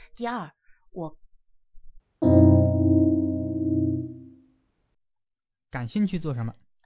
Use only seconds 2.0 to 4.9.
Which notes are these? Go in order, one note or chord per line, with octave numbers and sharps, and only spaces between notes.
F#2 B2 C4 D#4 E4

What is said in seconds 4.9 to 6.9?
感兴趣做什么？